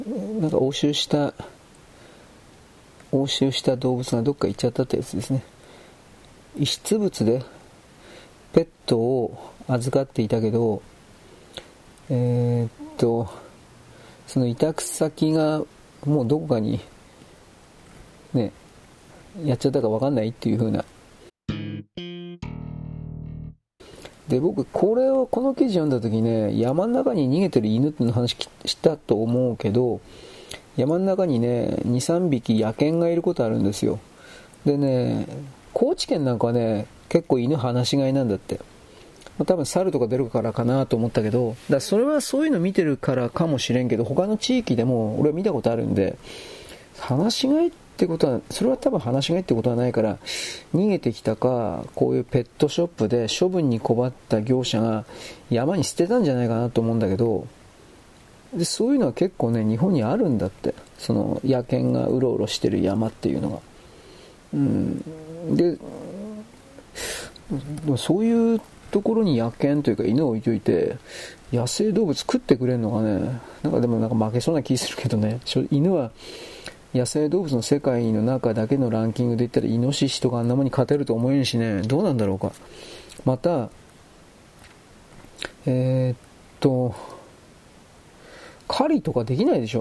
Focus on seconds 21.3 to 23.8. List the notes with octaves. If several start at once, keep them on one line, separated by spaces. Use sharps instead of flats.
G#2 D3 E3
F3
D#1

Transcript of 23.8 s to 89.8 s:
で、僕、これを、この記事読んだ時ね、山の中に逃げてる犬っての話したと思うけど、山の中にね、2、3匹野犬がいることあるんですよ。でね、高知県なんかね、結構犬放し飼いなんだって。まあ、多分猿とか出るからかなと思ったけど、だそれはそういうの見てるからかもしれんけど、他の地域でも俺は見たことあるんで、放し飼いってことは、それは多分放し飼いってことはないから、逃げてきたか、こういうペットショップで処分に困った業者が山に捨てたんじゃないかなと思うんだけど、でそういうのは結構ね、日本にあるんだって。その野犬がうろうろしてる山っていうのが。うん。で、そういうところに野犬というか犬を置いといて、野生動物食ってくれるのがね、なんかでもなんか負けそうな気するけどね、犬は野生動物の世界の中だけのランキングで言ったらイノシシとかあんなもんに勝てると思えんしね、どうなんだろうか。また、えー、っと、狩りとかできないでしょ？